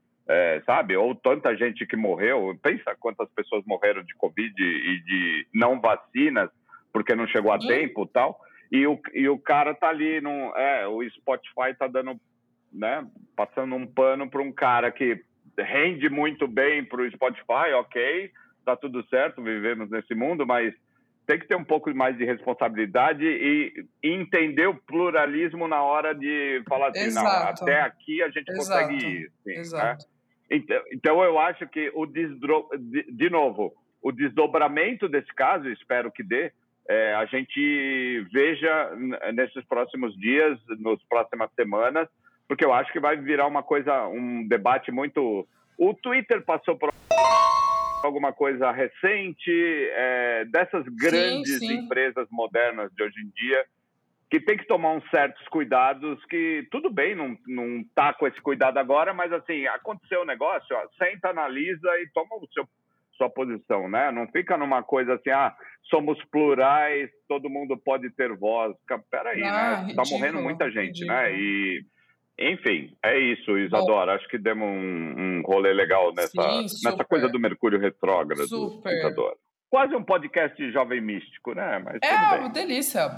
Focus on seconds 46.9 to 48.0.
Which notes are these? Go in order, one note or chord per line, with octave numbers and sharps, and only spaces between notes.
E5
A#5
C6
C#6